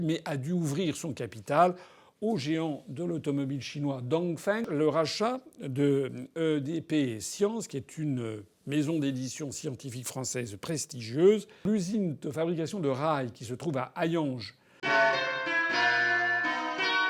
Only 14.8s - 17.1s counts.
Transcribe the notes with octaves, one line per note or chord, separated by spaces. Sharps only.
C3 A3 F#4
C5
E4
B2 A#3 F4
B3 D#4
F#4 A#4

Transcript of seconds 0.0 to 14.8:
mais a dû ouvrir son capital au géant de l'automobile chinois Dongfeng le rachat de EDP Science, qui est une maison d'édition scientifique française prestigieuse. L'usine de fabrication de rails qui se trouve à Hayange,